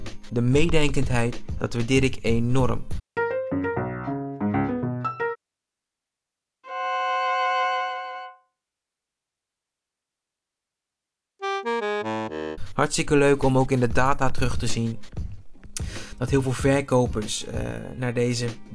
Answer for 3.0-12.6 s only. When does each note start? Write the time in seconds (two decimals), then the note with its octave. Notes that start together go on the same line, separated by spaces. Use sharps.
3.17 A#4
3.31 C5
3.52 F#2
3.64 A#4
3.76 B1
4.07 C#3
4.41 G#2
4.54 C#2
4.69 B3
4.83 B2
5.05 E6
5.20 A#4
6.70 C5 F#5
11.42 G4
11.65 A#3
11.81 G#3
12.03 A2
12.29 D#2